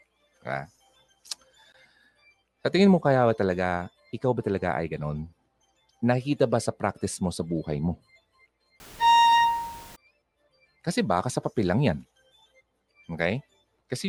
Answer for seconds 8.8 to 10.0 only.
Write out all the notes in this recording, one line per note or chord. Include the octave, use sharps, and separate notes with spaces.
A#5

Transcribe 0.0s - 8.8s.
Diba? Sa tingin mo kaya ba talaga, ikaw ba talaga ay ganon? Nakikita ba sa practice mo sa buhay mo?